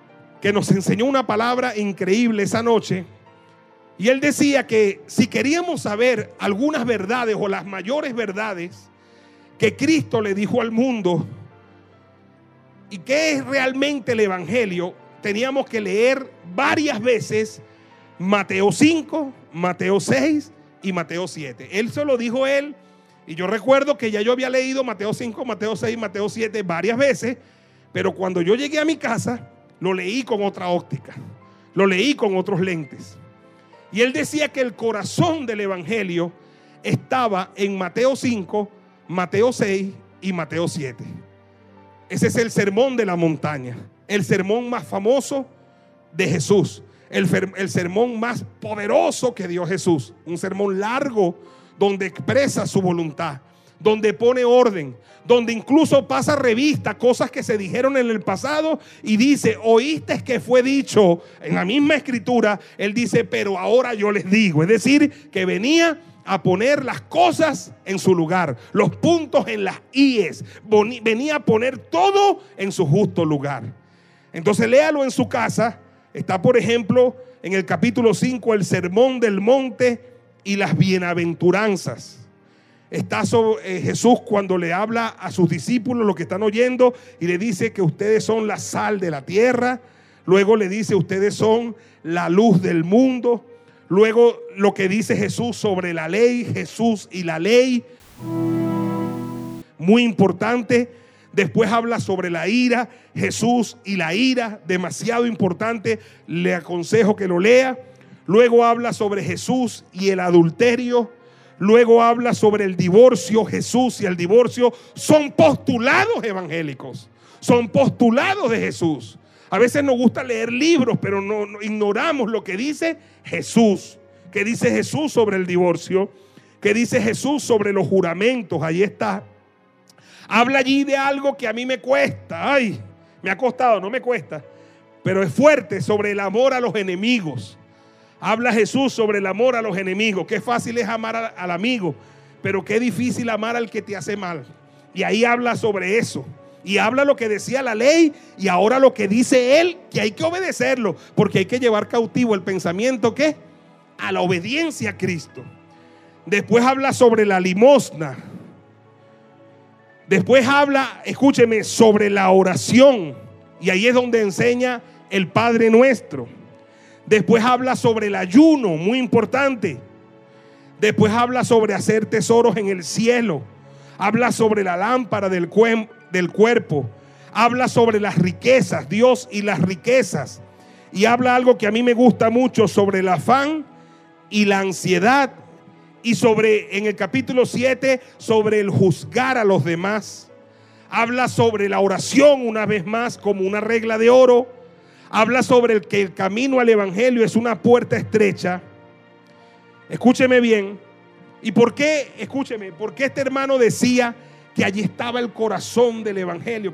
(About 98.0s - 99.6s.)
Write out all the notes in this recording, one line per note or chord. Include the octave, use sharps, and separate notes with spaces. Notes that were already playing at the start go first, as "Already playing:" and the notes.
B2 E3 G3 E4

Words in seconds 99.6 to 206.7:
muy importante. Después habla sobre la ira, Jesús y la ira, demasiado importante. Le aconsejo que lo lea. Luego habla sobre Jesús y el adulterio. Luego habla sobre el divorcio, Jesús y el divorcio son postulados evangélicos, son postulados de Jesús. A veces nos gusta leer libros, pero no, ignoramos lo que dice Jesús. Que dice Jesús sobre el divorcio? que dice Jesús sobre los juramentos? Ahí está. Habla allí de algo que a mí me cuesta. Ay, me ha costado, no me cuesta. Pero es fuerte sobre el amor a los enemigos. Habla Jesús sobre el amor a los enemigos. Qué fácil es amar al amigo, pero qué difícil amar al que te hace mal. Y ahí habla sobre eso. y habla lo que decía la ley y ahora lo que dice él, que hay que obedecerlo, porque hay que llevar cautivo el pensamiento que a la obediencia a Cristo. Después habla sobre la limosna. Después habla, escúcheme, sobre la oración. Y ahí es donde enseña el Padre nuestro. Después habla sobre el ayuno, muy importante. Después habla sobre hacer tesoros en el cielo. Habla sobre la lámpara del, del cuerpo. Habla sobre las riquezas, Dios y las riquezas. Y habla algo que a mí me gusta mucho sobre el afán y la ansiedad. Y sobre, en el capítulo 7, sobre el juzgar a los demás. Habla sobre la oración una vez más como una regla de oro. Habla sobre el que el camino al Evangelio es una puerta estrecha. Escúcheme bien. ¿Y por qué? Escúcheme, porque este hermano decía que allí estaba el corazón del Evangelio.